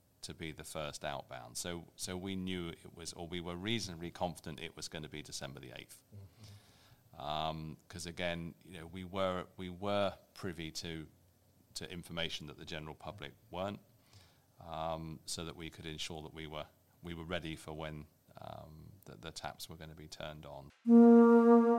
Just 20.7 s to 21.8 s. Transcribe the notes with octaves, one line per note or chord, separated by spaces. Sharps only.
A#3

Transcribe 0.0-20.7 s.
to be the first outbound. So, so we knew it was, or we were reasonably confident it was going to be December the 8th. Because again, you know, we were we were privy to to information that the general public weren't, um, so that we could ensure that we were we were ready for when um, the, the taps were going to be turned on.